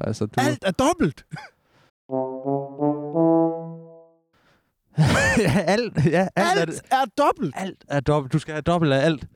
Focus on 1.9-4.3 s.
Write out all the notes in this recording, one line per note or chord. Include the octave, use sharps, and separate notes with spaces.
C3
C#3
D3
E3